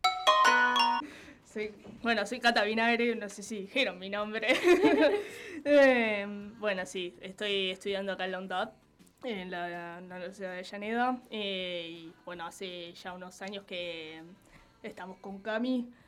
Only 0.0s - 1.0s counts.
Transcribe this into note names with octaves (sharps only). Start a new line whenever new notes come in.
F#5 E6
D#5 C6 C#6
B3 A#5 C6 F#6 A#6
A#5 C#6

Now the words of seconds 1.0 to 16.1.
Soy, bueno, soy Cata Vinagre, no sé si dijeron mi nombre. Eh, bueno, sí, estoy estudiando acá en la UNTAD, en la, la Universidad de Avellaneda. eh, y bueno, hace ya unos años que estamos con Cami